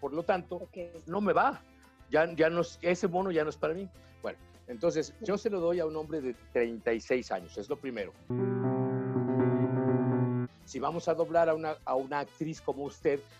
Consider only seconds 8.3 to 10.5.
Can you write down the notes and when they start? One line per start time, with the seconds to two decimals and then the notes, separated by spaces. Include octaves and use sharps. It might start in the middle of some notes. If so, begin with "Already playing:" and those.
Already playing: B2
8.38 G3
8.63 C3
9.15 B2
9.27 C3
9.39 B2
9.51 C3
9.64 B2
9.76 C3
9.88 B2
10.00 C3
10.11 B2